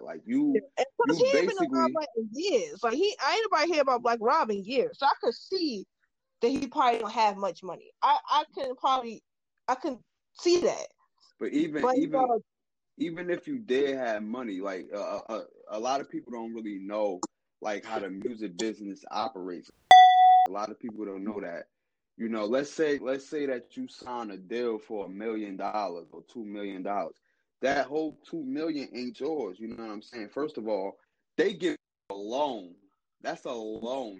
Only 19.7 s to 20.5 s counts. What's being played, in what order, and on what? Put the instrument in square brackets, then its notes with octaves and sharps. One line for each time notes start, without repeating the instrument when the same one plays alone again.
[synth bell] F#5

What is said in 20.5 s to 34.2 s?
A lot of people don't know that. You know, let's say let's say that you sign a deal for a million dollars or two million dollars. That whole two million ain't yours. You know what I'm saying? First of all, they give a loan. That's a loan.